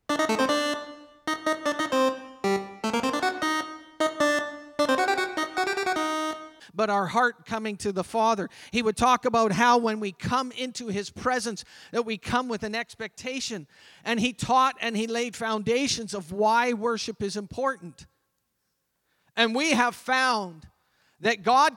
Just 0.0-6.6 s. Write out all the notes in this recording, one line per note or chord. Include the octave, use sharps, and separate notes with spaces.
D4 D5
D#4 D#5
A3 A4
C4 C5
D4 D5
D#4 D#5
D#4 D#5
D4 D5
D#4 D#5
C4 C5
G3 G4
A3 A4
A#3 A#4
C4 C5
D4 D5
F#4 F#5
D#4 D#5
D#4 D#5
D4 D5
D4 D5
C4 C5
F#4 F#5
G4 G5
F#4 F#5
D#4 D#5
F#4 F#5
G4 G5
G4 G5
F#4 F#5
D#4 D#5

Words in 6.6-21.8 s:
but our heart coming to the Father. He would talk about how when we come into His presence, that we come with an expectation. And he taught and he laid foundations of why worship is important. And we have found that God